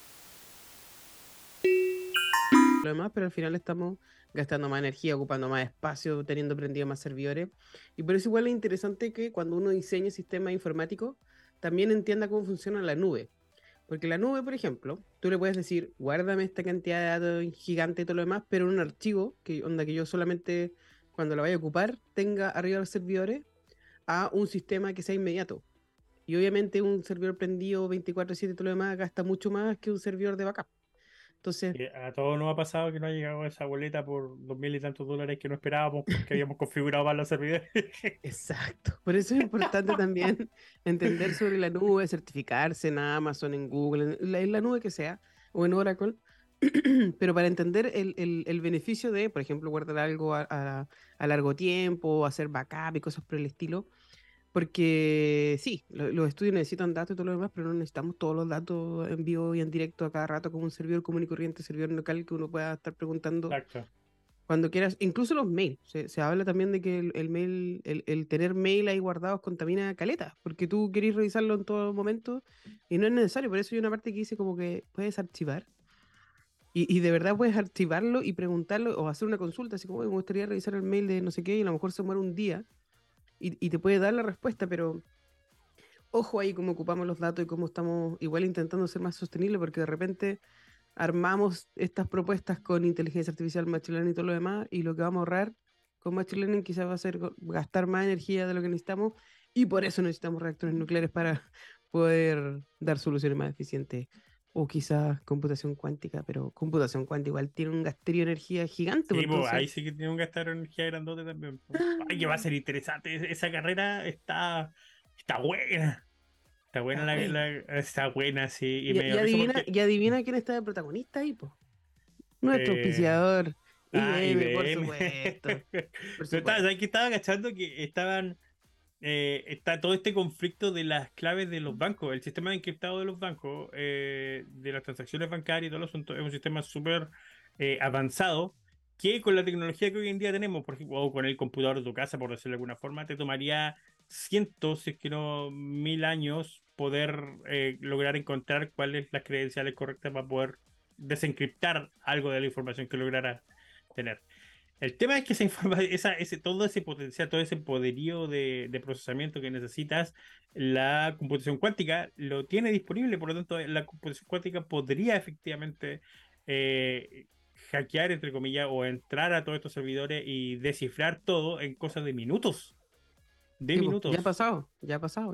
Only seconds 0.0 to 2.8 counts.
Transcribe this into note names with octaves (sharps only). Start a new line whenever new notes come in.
F#4
F6 G6 D#7 F7 F#7
A#5 C6 A6 A#6
C4 D4 E4 B5 D#6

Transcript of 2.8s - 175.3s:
lo demás, pero al final estamos gastando más energía, ocupando más espacio, teniendo prendido más servidores. Y por eso igual es interesante que cuando uno diseña sistemas informáticos, también entienda cómo funciona la nube. Porque la nube, por ejemplo, tú le puedes decir, guárdame esta cantidad de datos gigante y todo lo demás, pero en un archivo, que onda que yo solamente cuando la vaya a ocupar, tenga arriba los servidores a un sistema que sea inmediato. Y obviamente un servidor prendido 24/7 y todo lo demás gasta mucho más que un servidor de backup. Entonces, A todos nos ha pasado que no ha llegado esa boleta por dos mil y tantos dólares que no esperábamos porque habíamos configurado mal los servidores. exacto. Por eso es importante también entender sobre la nube, certificarse en Amazon, en Google, en la, en la nube que sea, o en Oracle. Pero para entender el, el- el beneficio de, por ejemplo, guardar algo a, a- a largo tiempo, hacer backup y cosas por el estilo. Porque sí, lo- los estudios necesitan datos y todo lo demás, pero no necesitamos todos los datos en vivo y en directo a cada rato como un servidor común y corriente, servidor local que uno pueda estar preguntando Exacto. cuando quieras, incluso los mails. Se, se habla también de que el, el mail, el, el tener mail ahí guardados contamina caleta, porque tú querés revisarlo en todo momento y no es necesario. Por eso hay una parte que dice como que puedes archivar. Y, de verdad puedes archivarlo y preguntarlo o hacer una consulta, así como "Oye, me gustaría revisar el mail de no sé qué, y a lo mejor se muere un día y, y te puede dar la respuesta, pero ojo ahí cómo ocupamos los datos y cómo estamos igual intentando ser más sostenibles, porque de repente armamos estas propuestas con inteligencia artificial, machine learning y todo lo demás, y lo que vamos a ahorrar con machine learning quizás va a ser gastar más energía de lo que necesitamos, y por eso necesitamos reactores nucleares para poder dar soluciones más eficientes. O quizás computación cuántica, pero computación cuántica igual tiene un gasterio de energía gigante. Sí, pues, entonces- ahí sí que tiene un gastar energía grandote también. pues. Ay, que va a ser interesante. Es- Esa carrera está, está buena. Está buena, Está la, buena. la- está buena, sí. Y, Y, me y dio risa adivina, porque- y adivina quién está de protagonista ahí, pues. Nuestro Eh, auspiciador. Ah, IBM, por IBM. supuesto. por supuesto. estaba, ¿sabes qué? estaba agachando que estaban. Eh, está todo este conflicto de las claves de los bancos. El sistema de encriptado de los bancos, eh, de las transacciones bancarias y todo el asunto, es un sistema súper eh, avanzado que con la tecnología que hoy en día tenemos, por ejemplo, o con el computador de tu casa, por decirlo de alguna forma, te tomaría cientos, si es que no mil años, poder eh, lograr encontrar cuáles las credenciales correctas para poder desencriptar algo de la información que lograra tener. El tema es que esa esa, ese, todo ese potencial, todo ese poderío de, de procesamiento que necesitas, la computación cuántica lo tiene disponible, por lo tanto, la computación cuántica podría efectivamente eh, hackear, entre comillas, o entrar a todos estos servidores y descifrar todo en cosas de minutos. De Sí, pues, minutos. Ya ha pasado, ya ha pasado.